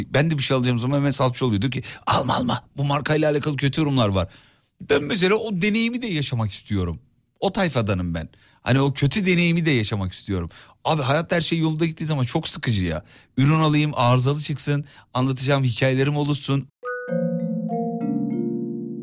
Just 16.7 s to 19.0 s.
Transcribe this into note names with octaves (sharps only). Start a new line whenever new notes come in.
B4 D#6 F#6
E3 F3 A#3 C5 C#5
A3
A#3 A#4 F5
C#3 G#3 A#3 C#4 D4
A#3 F4